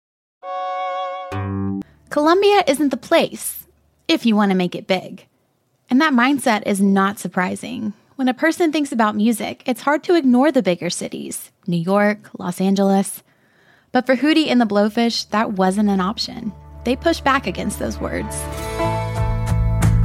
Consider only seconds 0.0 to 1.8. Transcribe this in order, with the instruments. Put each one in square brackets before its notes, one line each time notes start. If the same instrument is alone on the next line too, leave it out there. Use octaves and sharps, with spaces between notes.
[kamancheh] C#5 F#5
[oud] G2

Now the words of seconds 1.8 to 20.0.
Columbia isn't the place if you want to make it big. And that mindset is not surprising. When a person thinks about music, it's hard to ignore the bigger cities New York, Los Angeles. But for Hootie and the Blowfish, that wasn't an option. They pushed back against those words.